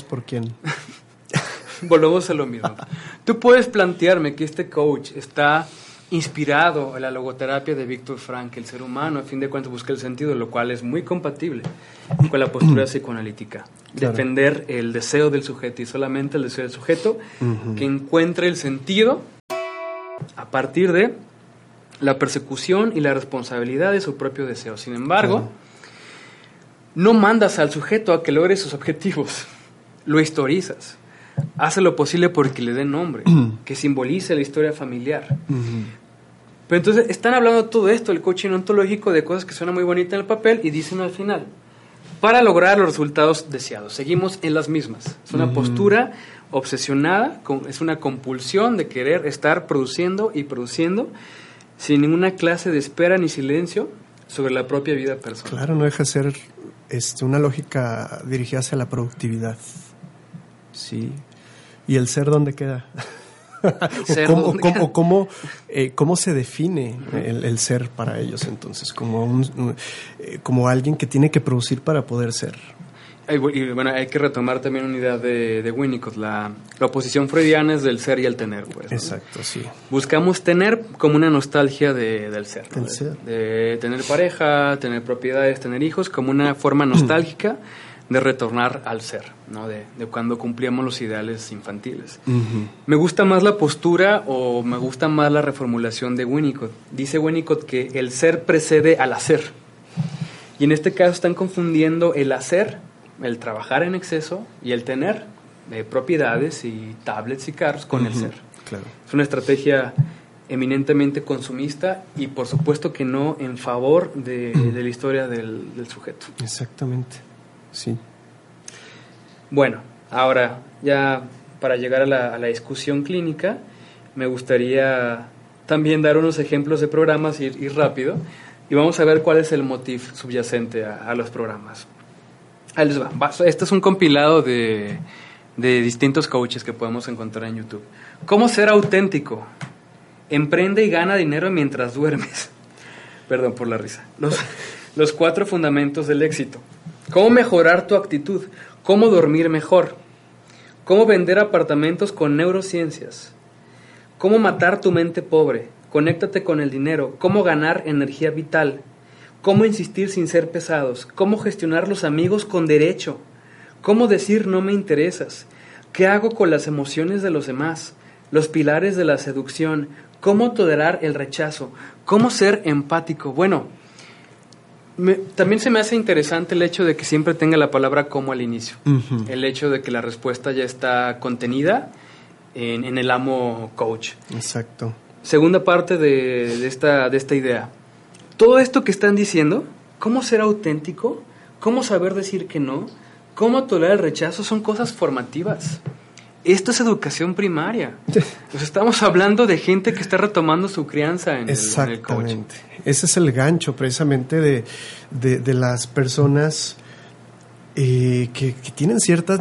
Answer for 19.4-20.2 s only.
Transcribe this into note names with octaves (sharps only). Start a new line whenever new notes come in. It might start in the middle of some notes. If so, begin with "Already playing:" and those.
E4 F#4